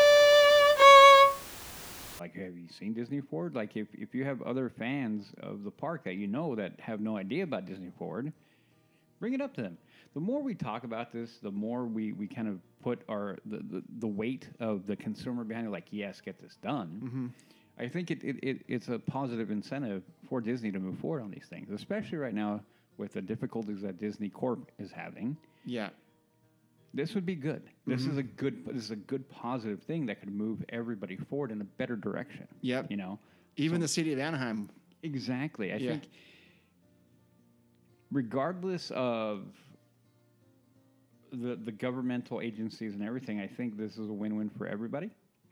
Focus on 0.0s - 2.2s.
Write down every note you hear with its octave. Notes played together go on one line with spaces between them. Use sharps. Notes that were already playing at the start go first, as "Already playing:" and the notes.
Already playing: D5
C#5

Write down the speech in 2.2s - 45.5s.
like, have you seen Disney Forward? Like, if, if you have other fans of the park that you know that have no idea about Disney Forward, bring it up to them. The more we talk about this, the more we, we kind of put our the, the, the weight of the consumer behind it. Like, yes, get this done. Mm-hmm. I think it, it, it it's a positive incentive for Disney to move forward on these things, especially right now with the difficulties that Disney Corp is having. Yeah. This would be good. This mm-hmm. is a good this is a good positive thing that could move everybody forward in a better direction. Yep. You know. Even the city of Anaheim. Exactly. I Yeah. think, regardless of the the governmental agencies and everything, I think this is a win win for everybody.